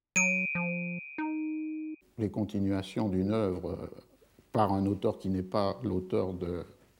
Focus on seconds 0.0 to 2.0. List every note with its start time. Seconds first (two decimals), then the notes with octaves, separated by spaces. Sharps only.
0.16 F#3 D7 D#7
0.55 F3
1.18 D#4